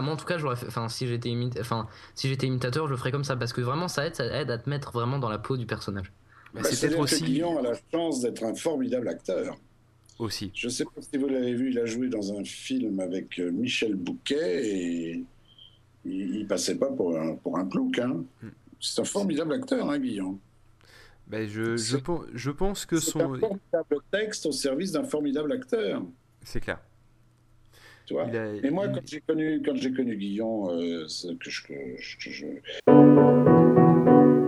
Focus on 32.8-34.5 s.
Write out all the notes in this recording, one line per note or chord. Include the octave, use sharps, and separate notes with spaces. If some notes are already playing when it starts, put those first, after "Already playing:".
D3 B3 D4
D3 B3 D4
E3 B3 F#4
E3 B3 F#4
D3 B3 F#4